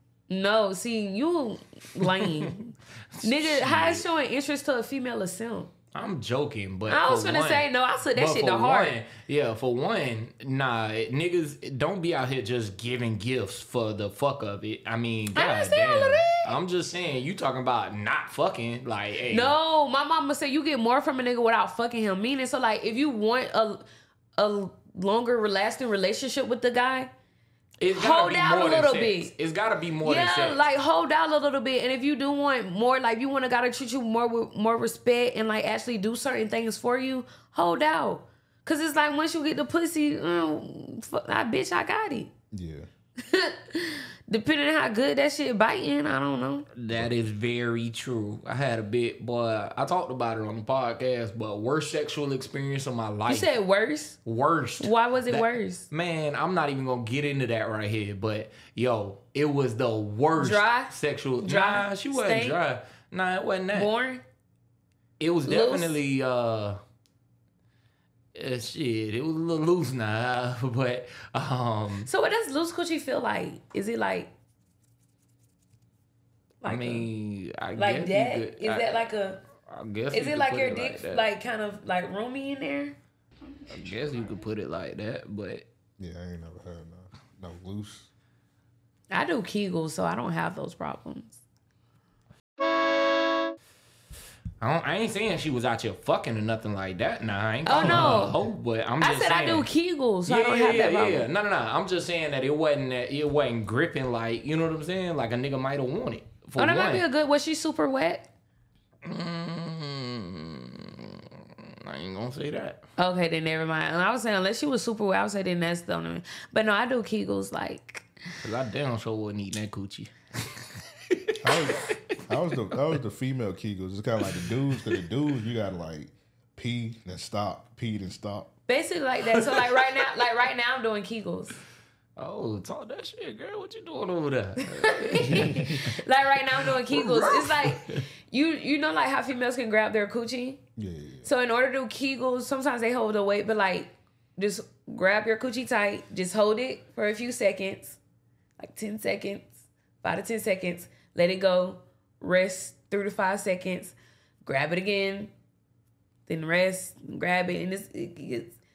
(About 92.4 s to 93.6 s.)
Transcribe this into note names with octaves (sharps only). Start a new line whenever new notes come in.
C#4 E4 C#5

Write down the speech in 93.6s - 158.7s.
I, don't, I ain't saying she was out here fucking or nothing like that. Nah, I ain't Oh, calling no. her a hoe, but I'm I just said I saying. do Kegels, so yeah, I don't yeah, have yeah, that problem. yeah. No, no, no. I'm just saying that it wasn't that it wasn't gripping like you know what I'm saying. Like a nigga might have wanted. For Oh, that one. might be a good. Was she super wet? Mm, I ain't gonna say that. Okay, then never mind. And I was saying unless she was super wet, I would say then that's the only. But no, I do Kegels like. Cause I damn sure wasn't eating that coochie. I was, the I was the female Kegels. It's kind of like the dudes. Cause the dudes you gotta like pee then stop, pee then stop. Basically like that. So like right now, like right now, I'm doing Kegels. Oh, talk that shit, girl. What you doing over there? Like right now, I'm doing Kegels. It's like You you know like how females can grab their coochie. Yeah, yeah, yeah. So in order to do Kegels, sometimes they hold the weight, but like just grab your coochie tight, just hold it for a few seconds, like 10 seconds, five to 10 seconds, let it go, rest three to five seconds, grab it again, then rest, grab it, and it's, it, it's